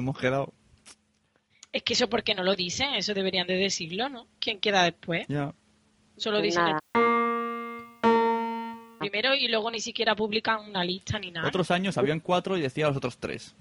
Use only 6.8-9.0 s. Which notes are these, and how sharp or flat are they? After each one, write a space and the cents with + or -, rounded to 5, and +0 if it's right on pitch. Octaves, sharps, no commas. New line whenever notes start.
A#3 +5
A#3 -30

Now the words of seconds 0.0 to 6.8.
hemos quedado. Es que eso porque no lo dicen, eso deberían de decirlo, ¿no? ¿Quién queda después? Ya. Solo Pues dicen el nada.